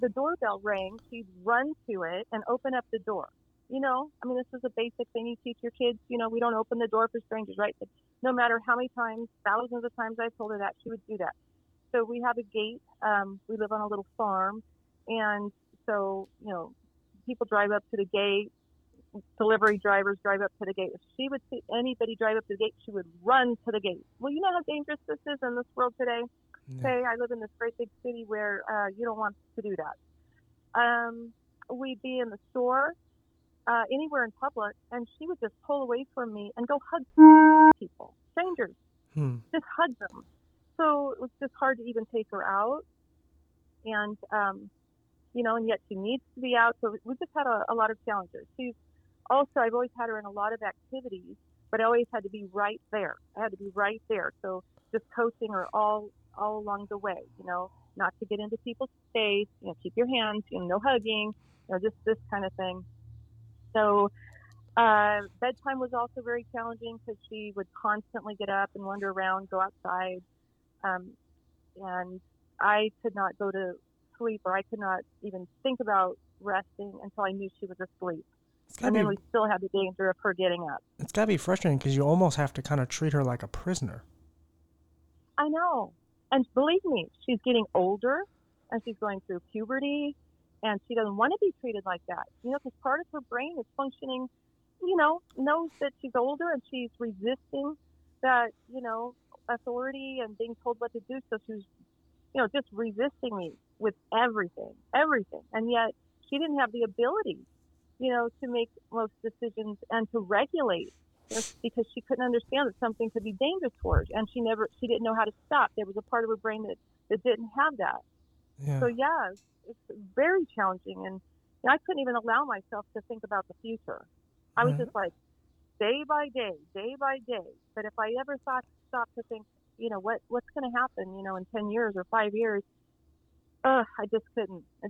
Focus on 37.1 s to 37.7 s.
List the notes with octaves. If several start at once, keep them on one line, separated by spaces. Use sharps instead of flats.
D#4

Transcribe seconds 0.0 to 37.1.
the doorbell rang, she'd run to it and open up the door. You know, I mean, this is a basic thing you teach your kids. You know, we don't open the door for strangers, right? But no matter how many times, thousands of times I've told her that, she would do that. So we have a gate. Um, we live on a little farm, and so you know, people drive up to the gate. Delivery drivers drive up to the gate. If she would see anybody drive up to the gate, she would run to the gate. Well, you know how dangerous this is in this world today Yeah. say I live in this great big city where uh, you don't want to do that. Um, we'd be in the store, uh, anywhere in public, and she would just pull away from me and go hug